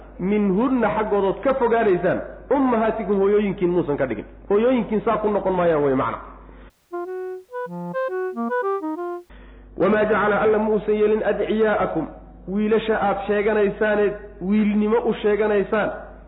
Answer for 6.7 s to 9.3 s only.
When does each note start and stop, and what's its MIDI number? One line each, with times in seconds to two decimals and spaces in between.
6.93 7.01 65
7.06 7.37 66
7.51 7.67 71
7.68 7.91 53
7.94 8.06 72
8.09 8.29 66
8.35 8.49 58
8.50 8.60 71
8.63 8.77 67
8.82 8.93 63
8.97 9.17 65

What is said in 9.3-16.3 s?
Wamaa jacala alla ma uusan yeelin adciyaa'akum wiilasha aada sheeganaysaanee wiilnimo u sheeganaysaan